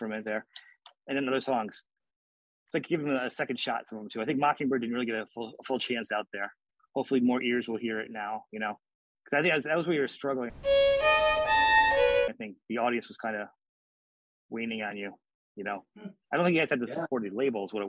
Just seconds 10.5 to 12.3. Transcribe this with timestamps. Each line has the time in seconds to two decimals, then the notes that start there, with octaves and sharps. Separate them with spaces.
10.65 C#5
11.02 A4 D#5
11.48 A5 A#6
11.94 B4 C#5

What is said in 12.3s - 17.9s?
I think the audience was kind of weaning on you. You know, hmm. I don't think you guys had to yeah. support these labels. What it